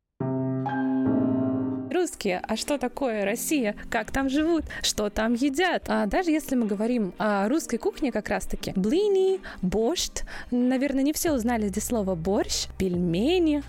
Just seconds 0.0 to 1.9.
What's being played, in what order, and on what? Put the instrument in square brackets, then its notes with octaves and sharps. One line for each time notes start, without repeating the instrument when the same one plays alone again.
[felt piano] C3
[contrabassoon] C3 [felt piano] G#5 G6
[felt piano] A#1 G#2 A3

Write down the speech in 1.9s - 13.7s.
русские? А что такое Россия? Как там живут? Что там едят? А даже если мы говорим о русской кухне как раз-таки, блини, борщ, наверное, не все узнали здесь слово борщ, пельмени.